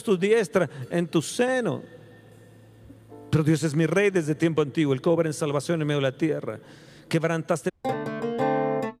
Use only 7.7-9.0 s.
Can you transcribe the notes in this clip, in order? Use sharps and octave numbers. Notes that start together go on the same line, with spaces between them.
C4
D3 A3 A#3
A3
A#3
D3 A3 C4
A3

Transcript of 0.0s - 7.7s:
tu diestra en tu seno? Pero Dios es mi rey desde tiempo antiguo, el cobre en salvación en medio de la tierra quebrantaste